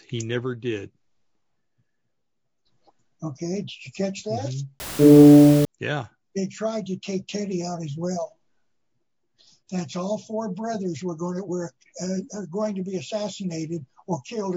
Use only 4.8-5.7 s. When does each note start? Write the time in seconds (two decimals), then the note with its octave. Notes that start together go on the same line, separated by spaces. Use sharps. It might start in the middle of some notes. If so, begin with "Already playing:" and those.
4.99 D3